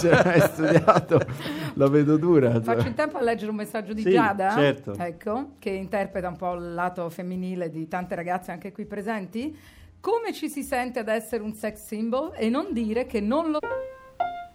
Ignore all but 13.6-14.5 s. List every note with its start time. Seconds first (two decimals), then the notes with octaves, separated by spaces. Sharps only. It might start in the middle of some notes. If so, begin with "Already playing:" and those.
13.63 A#4
13.70 C5
14.20 F5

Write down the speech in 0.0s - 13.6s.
se non hai studiato la vedo dura. Faccio in tempo a leggere un messaggio di Sì, Giada, certo. ecco, che interpreta un po' il lato femminile di tante ragazze anche qui presenti. Come ci si sente ad essere un sex symbol e non dire che non lo